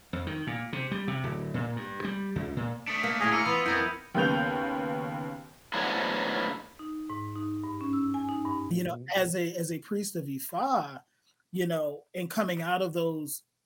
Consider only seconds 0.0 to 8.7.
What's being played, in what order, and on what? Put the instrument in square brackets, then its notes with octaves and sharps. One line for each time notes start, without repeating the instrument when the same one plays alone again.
[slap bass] F2
D#3
A#2
C3
G3
C3
D1
A#2
G2
G3
C#2
A#2
[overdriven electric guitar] A3 D4 [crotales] D#6 B6 C#7
[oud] A#3
[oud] D2 A2 E4 [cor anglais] G#4 [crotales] F6 A#6 F7
[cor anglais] A#3 [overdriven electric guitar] F4 [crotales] E6 C#7 D#7
[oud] E3 [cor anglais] B3
[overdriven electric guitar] F2 [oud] E4 A#4 [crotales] G6 G#6
[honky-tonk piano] D#2 C#3 B3 G6 F7
[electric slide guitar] A2 D3 F3 F#3 G#3 B3
[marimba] D#4
G#2
D#4
G2
C#4
E6
G#5
D#4
G2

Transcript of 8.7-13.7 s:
you know as a as a priest of ifa you know and coming out of those